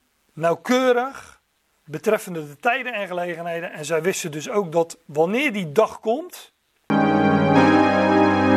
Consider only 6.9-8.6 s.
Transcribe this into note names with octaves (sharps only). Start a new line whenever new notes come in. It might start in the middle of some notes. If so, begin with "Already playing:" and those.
Already playing: G2 D#3 G#3 C#4 G5
G2 G3 C4 D#4 G#5